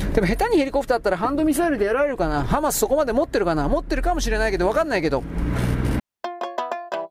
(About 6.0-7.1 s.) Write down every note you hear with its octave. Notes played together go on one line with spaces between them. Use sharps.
F4
F4 C#5
B3 E4
F4
E3 G3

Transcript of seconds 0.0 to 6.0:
でも下手にヘリコプターだったらハンドミサイルでやられるかなハマスそこまで持ってるかな持ってるかもしれないけど分かんないけど。